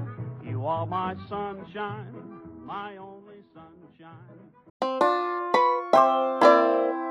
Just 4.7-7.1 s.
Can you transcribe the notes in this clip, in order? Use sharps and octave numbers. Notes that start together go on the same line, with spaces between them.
C4
D4 F4
B4 B5 C#6
C4 C5 E5 D6
A#3 C4 E4 D5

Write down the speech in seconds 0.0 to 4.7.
You are my sunshine, my only sunshine.